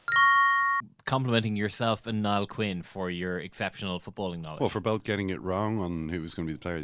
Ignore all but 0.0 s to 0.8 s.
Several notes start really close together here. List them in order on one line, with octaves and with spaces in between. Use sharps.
F6 A#6 C#6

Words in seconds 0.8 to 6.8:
complimenting yourself and Niall Quinn for your exceptional footballing knowledge? well, for both getting it wrong on who was going to be the player of